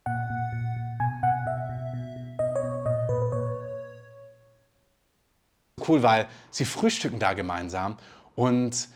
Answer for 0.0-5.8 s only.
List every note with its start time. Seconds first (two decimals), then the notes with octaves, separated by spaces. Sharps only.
0.06 A#2 F#5
0.30 A#2
0.52 A#2
0.76 A#2
1.00 B2 G#5
1.23 B2 F#5
1.46 B2 E5
1.69 B2
1.94 B2
2.16 B2
2.39 B2 D#5
2.55 C#5
2.63 B2
2.86 A#2 D#5
3.09 A#2 B4
3.22 B4
3.32 A#2 C#5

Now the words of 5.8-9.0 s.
so cool, weil sie frühstücken da gemeinsam und